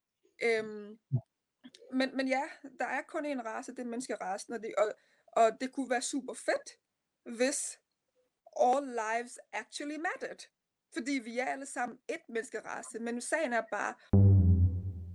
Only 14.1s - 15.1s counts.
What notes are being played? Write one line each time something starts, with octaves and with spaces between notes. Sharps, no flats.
G2
F2